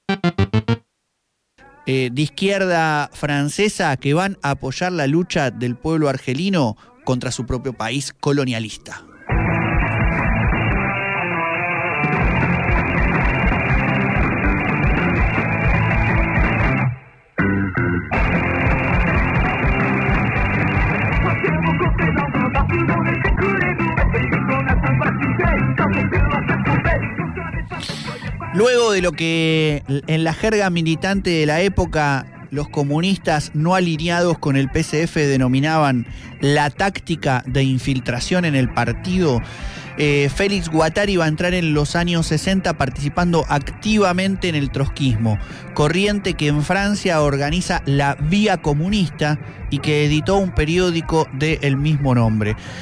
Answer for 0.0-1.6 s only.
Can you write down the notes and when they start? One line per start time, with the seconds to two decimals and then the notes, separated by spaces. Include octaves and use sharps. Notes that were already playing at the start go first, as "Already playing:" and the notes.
0.09 G3
0.24 F3
0.38 G2
0.54 A2
0.68 A#2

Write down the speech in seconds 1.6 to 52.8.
eh, de izquierda francesa que van a apoyar la lucha del pueblo argelino contra su propio país colonialista. Luego de lo que en la jerga militante de la época los comunistas no alineados con el PCF denominaban la táctica de infiltración en el partido, eh, Félix Guattari va a entrar en los años 60 participando activamente en el trotskismo, corriente que en Francia organiza la Vía Comunista y que editó un periódico del mismo nombre.